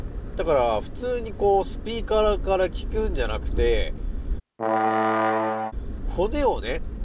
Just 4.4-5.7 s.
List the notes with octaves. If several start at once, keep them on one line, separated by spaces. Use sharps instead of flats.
A2